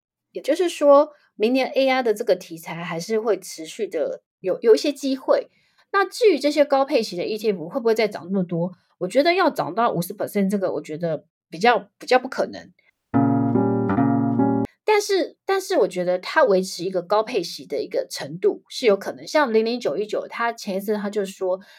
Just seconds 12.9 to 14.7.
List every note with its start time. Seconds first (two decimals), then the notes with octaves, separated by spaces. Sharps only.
13.14 A#2 C#3
13.55 G3 C#4
13.89 G2
13.97 A#2 C#3
14.39 G3 C#4